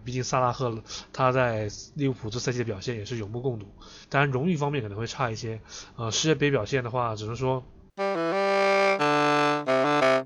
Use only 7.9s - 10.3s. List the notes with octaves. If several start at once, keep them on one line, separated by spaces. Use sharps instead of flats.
G3
E3
G3
D3
C3
D3
C3